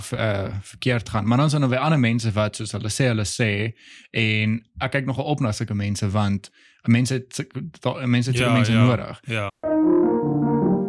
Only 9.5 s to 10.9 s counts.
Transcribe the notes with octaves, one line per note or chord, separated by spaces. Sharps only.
D#4
F3
A#3
D3
A#3
G3